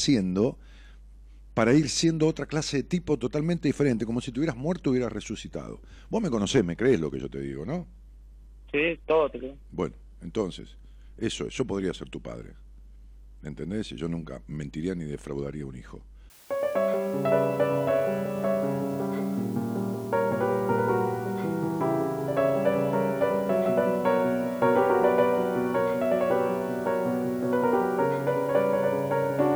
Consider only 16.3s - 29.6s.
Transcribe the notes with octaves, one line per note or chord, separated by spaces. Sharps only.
C#5
D5
G3 C#5 E5
G3
C#3
E5
C#3 B4 D5
C#3
B4 D5
C#3
C#3 C#5 E5
G3
G3
G3 C#5 E5
C#3
C#3
G3
G3
A#2
A#2
G3
G3
G3 A#4 C#5
A#2 C#5
G4 B4
G3
A#2 A#4
B4
G3 F#4 A#4
G3
G3
E3
E3
C#3 E4 G4
C#3
C#3
D5
C#3 C#5 E5
G3
B4 D5
C#3
G3 A#4 C#5
G3
B4 D5
G3
F#3 C#5 E5
B2 E5
B4 D5
F#3
B2 A#4 C#5
B2
B2
B2 A#4 C#5
B2 G4 B4
F#4 A#4
F#3 B4 D5
B2 B4 D5
F#3
B2
B2 A#4 C#5
B2
E5
F#3 D5
C#5
B2 G4 B4
F#3
B2
F#3 A#4 C#5
B2
B2
B2 C#5
B4
B2 A#4
G4 B4
F#3
C#3 A#4 C#5
C#3
B4 D5
C#3
C#5
G3 B4 D5
C#3 C#5
B4 D5
C#3
C#3 A#4 C#5
C#3
D4 F#4